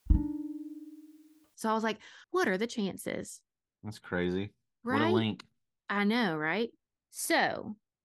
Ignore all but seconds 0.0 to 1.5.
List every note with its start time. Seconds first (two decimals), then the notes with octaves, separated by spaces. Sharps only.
0.10 D4 D#4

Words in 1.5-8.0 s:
So I was like, what are the chances? That's crazy. Right? What a link. I know, right? So